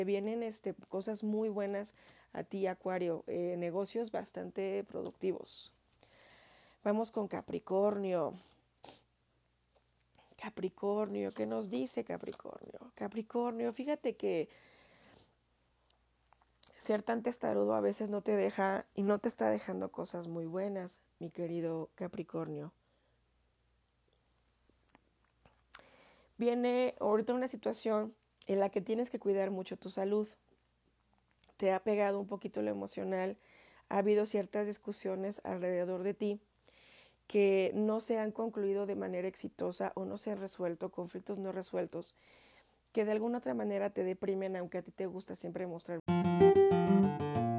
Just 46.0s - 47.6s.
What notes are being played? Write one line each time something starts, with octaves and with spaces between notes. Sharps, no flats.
F3
F3
G4
G4
F3
G3
D3
D3
A#2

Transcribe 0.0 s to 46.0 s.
vienen este, cosas muy buenas a ti, Acuario, eh, negocios bastante productivos. Vamos con Capricornio. Capricornio, ¿qué nos dice Capricornio? Capricornio, fíjate que ser tan testarudo a veces no te deja y no te está dejando cosas muy buenas, mi querido Capricornio. Viene ahorita una situación en la que tienes que cuidar mucho tu salud. Te ha pegado un poquito lo emocional, ha habido ciertas discusiones alrededor de ti que no se han concluido de manera exitosa o no se han resuelto, conflictos no resueltos, que de alguna otra manera te deprimen, aunque a ti te gusta siempre mostrar